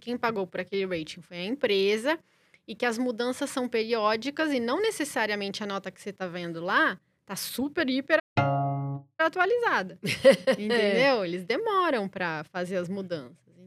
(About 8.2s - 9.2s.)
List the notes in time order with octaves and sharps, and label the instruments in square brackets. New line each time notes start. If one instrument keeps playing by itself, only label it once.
[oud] C#3 F5